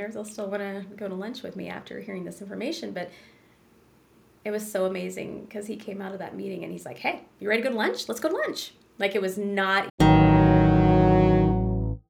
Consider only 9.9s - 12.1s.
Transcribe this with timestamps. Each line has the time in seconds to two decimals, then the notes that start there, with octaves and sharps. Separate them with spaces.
10.00 A1 D#3 F#3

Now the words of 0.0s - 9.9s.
if they'll still want to go to lunch with me after hearing this information. But it was so amazing because he came out of that meeting and he's like, hey, you ready to go to lunch? Let's go to lunch. Like it was not